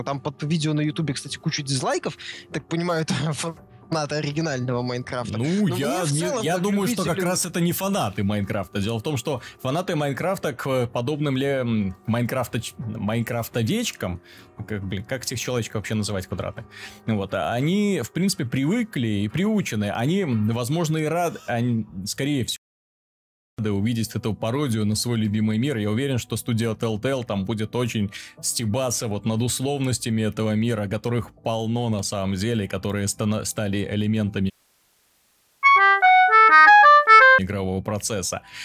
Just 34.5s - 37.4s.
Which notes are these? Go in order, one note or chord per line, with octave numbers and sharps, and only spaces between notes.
C#6
G4
F#5
A4
D#4
G#5
D5
A4
C5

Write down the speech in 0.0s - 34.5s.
там под видео на ютубе, кстати, куча дизлайков. Так понимаю, это фанаты оригинального Майнкрафта. Ну, Но я, целом, я думаю, что как раз это не фанаты Майнкрафта. Дело в том, что фанаты Майнкрафта к подобным ли Майнкрафта, Майнкрафтовечкам, как, блин, как этих человечков вообще называть квадраты, вот, а они, в принципе, привыкли и приучены. Они, возможно, и рады, они, скорее всего, увидеть эту пародию на свой любимый мир. Я уверен, что студия Telltale там будет очень стебаться вот над условностями этого мира, которых полно на самом деле, которые ста- стали элементами